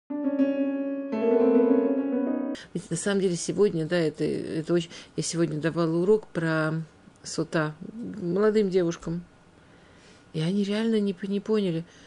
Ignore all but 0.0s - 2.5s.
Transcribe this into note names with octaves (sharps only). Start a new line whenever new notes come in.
D4
C#4
C#4
A3
A#3
B3
C4
B3
C#4
C#4
C#4
B3
D#4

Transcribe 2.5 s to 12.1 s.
Ведь на самом деле сегодня, да, это, это очень... Я сегодня давала урок про сота молодым девушкам. И они реально не, не поняли,